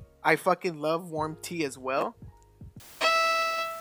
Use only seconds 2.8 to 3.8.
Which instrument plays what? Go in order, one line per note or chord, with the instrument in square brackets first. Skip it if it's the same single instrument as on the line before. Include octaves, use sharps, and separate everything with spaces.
[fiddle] E5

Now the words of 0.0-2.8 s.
I fucking love warm tea as well.